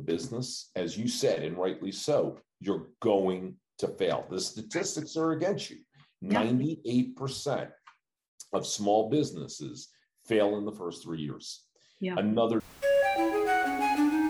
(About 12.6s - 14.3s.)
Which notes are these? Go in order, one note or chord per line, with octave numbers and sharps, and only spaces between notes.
C#5
G5
E4
G#4
F#5
C#4
G#5
D4
D#4